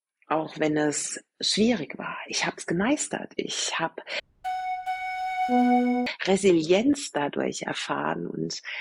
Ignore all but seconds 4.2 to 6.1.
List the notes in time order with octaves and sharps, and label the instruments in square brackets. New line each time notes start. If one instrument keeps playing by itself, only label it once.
[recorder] F#5
F#5
[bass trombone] B3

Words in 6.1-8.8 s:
Resilienz dadurch erfahren und